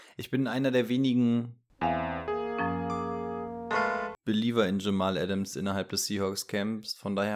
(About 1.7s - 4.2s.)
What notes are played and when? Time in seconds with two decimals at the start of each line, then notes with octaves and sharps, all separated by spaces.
1.81 E2 C4 E5 F5 G#5
2.28 A#3 G#4
2.59 F#2 F3 C#4
2.90 D6
3.71 G#3 A3 F4 A4 B4 A5 C6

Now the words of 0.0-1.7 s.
ich bin einer der wenigen